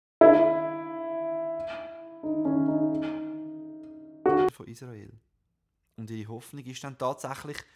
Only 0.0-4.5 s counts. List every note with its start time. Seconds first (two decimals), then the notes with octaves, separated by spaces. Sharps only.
0.21 E4
2.23 D#4
2.45 C#4
2.68 D#4
4.26 F#4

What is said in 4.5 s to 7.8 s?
von Israel. Und ihre Hoffnung ist dann tatsächlich